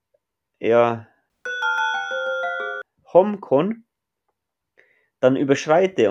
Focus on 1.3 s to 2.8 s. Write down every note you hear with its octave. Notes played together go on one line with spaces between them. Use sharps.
B4 F#6
A5 F6
A5 F#6
G5
C5
C5
F5
G#4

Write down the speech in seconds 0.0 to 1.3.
ja,